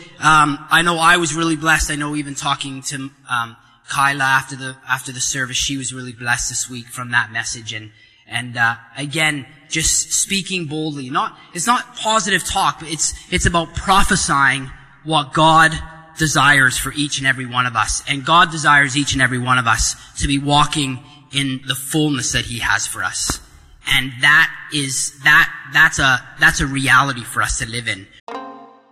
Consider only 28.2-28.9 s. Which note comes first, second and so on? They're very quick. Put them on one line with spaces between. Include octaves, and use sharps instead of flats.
A#3 C#3 C4